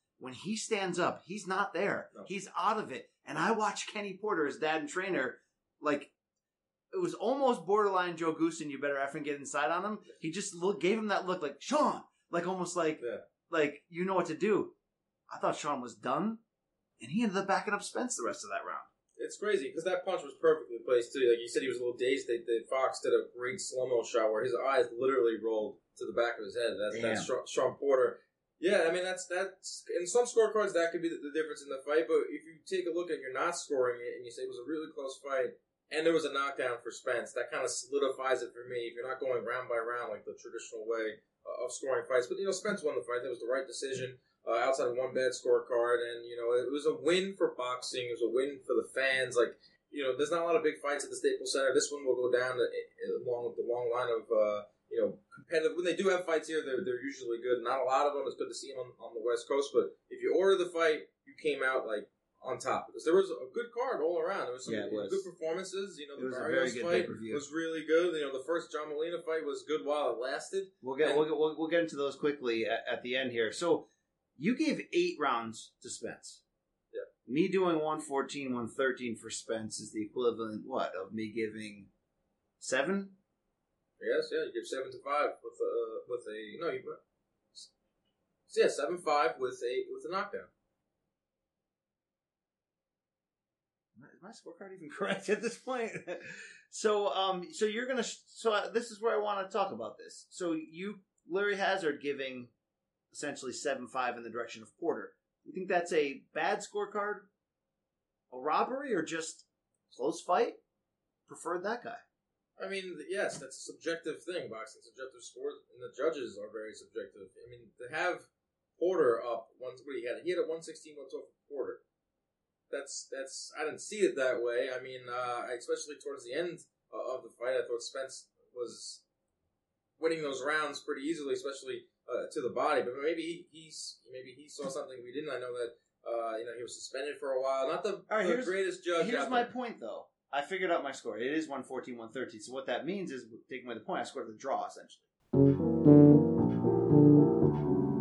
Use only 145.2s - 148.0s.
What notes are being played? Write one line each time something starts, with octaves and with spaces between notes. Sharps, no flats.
F#2 C#3
E3 A#3
F#2 D3
E3 A#3
A#1
A#2 A#3 E4 G4
A#1 D3
A#2 A#3 E4 G4
D2
C#3 G3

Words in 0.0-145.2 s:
When he stands up, he's not there. No. He's out of it. And I watched Kenny Porter, his dad and trainer, like it was almost borderline Joe Goossen you better effing get inside on him. He just look, gave him that look like Shawn, like almost like Yeah. like you know what to do. I thought Shawn was done, and he ended up backing up Spence the rest of that round. It's crazy because that punch was perfectly placed too. Like you said, he was a little dazed. They, they Fox did a great slow mo shot where his eyes literally rolled to the back of his head. That's that's Shawn Porter. Yeah, I mean that's that's in some scorecards that could be the, the difference in the fight. But if you take a look and you're not scoring it and you say it was a really close fight and there was a knockdown for Spence, that kind of solidifies it for me. If you're not going round by round like the traditional way uh, of scoring fights, but you know Spence won the fight. That was the right decision uh, outside of one bad scorecard, and you know it was a win for boxing. It was a win for the fans. Like you know, there's not a lot of big fights at the Staples Center. This one will go down to, along with the long line of uh, you know competitive. When they do have fights here, they're they're usually good. Not a lot of them. It's good to see them on, on the West Coast, but if you order the fight, you came out like on top because there was a good card all around. There was some Yeah, was. good performances. You know, the Barrios fight was really good. You know, the first John Molina fight was good while it lasted. We'll get And- we'll, get- we'll, we'll get into those quickly at, at the end here. So you gave eight rounds to Spence. Yeah. Me doing 114, 113 for Spence is the equivalent, what, of me giving seven? Yes, yeah, you give seven to five with a with a no, you yeah seven five with a with a knockdown. Is my scorecard even correct at this point? so, um, so you're gonna. So this is where I want to talk about this. So you, Larry Hazzard, giving essentially seven five in the direction of Porter. You think that's a bad scorecard, a robbery, or just close fight? Preferred that guy. I mean, yes, that's a subjective thing. Boxing subjective scores, and the judges are very subjective. I mean, to have Porter up once what he had he had a one sixteen one twelve for Porter. That's that's I didn't see it that way. I mean, uh, especially towards the end uh, of the fight, I thought Spence was winning those rounds pretty easily, especially uh, to the body. But maybe he, he's maybe he saw something we didn't. I know that uh, you know he was suspended for a while. Not the, right, the greatest judge. Here's my there. point, though. I figured out my score. It is 114, 113. So what that means is, taking away the point, I scored the draw, essentially.